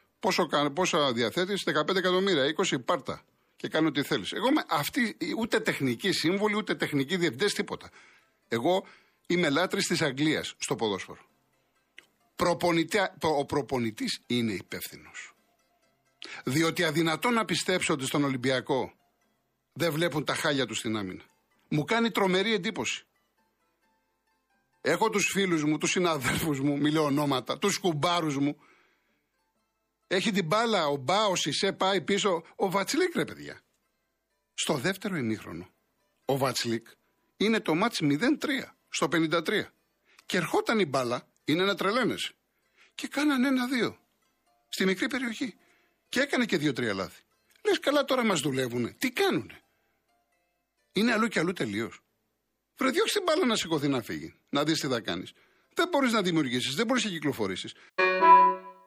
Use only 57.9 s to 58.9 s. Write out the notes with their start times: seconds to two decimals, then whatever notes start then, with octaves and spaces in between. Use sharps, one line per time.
57.99 F#3
58.21 F#3 E4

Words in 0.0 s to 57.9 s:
Πόσο, πόσα διαθέτεις, 15 εκατομμύρια, 20 πάρτα και κάνω ό,τι θέλεις. Εγώ είμαι αυτή, ούτε τεχνική σύμβολη, ούτε τεχνική διευθυντέ, τίποτα. Εγώ είμαι λάτρης της Αγγλίας στο ποδόσφαιρο. ο προπονητής είναι υπεύθυνος. Διότι αδυνατόν να πιστέψω ότι στον Ολυμπιακό δεν βλέπουν τα χάλια τους στην άμυνα. Μου κάνει τρομερή εντύπωση. Έχω τους φίλους μου, τους συναδέλφους μου, μιλώ ονόματα, τους κουμπάρους μου. Έχει την μπάλα, ο Μπάος, η Σε πάει πίσω. Ο Βατσλίκ, ρε παιδιά. Στο δεύτερο ημίχρονο, ο Βατσλίκ είναι το μάτς 0-3 στο 53. Και ερχόταν η μπάλα, είναι να τρελαίνεσαι. Και κάνανε ένα-δύο. Στη μικρή περιοχή. Και έκανε και δύο-τρία λάθη. Λες καλά τώρα μας δουλεύουνε. Τι κάνουνε; Είναι αλλού και αλλού τελείως. Βρε, διώξει την μπάλα να σηκωθεί να φύγει. Να δεις τι θα κάνεις. Δεν μπορείς να δημιουργήσεις, δεν μπορείς να κυκλοφορήσεις.